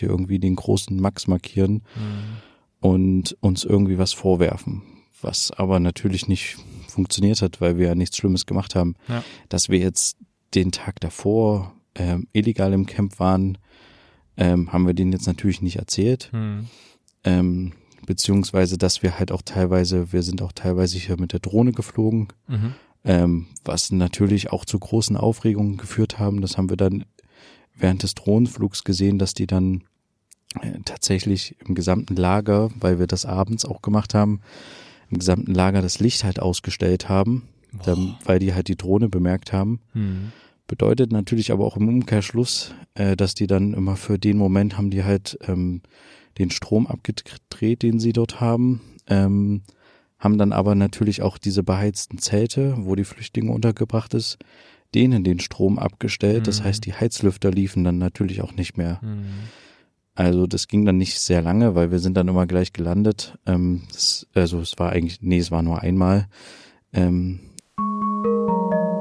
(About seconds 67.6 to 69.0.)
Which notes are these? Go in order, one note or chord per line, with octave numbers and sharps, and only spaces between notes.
G#3 C#6
G#3 C#6
G#3 A#4
F#3 A#5
F3 D#5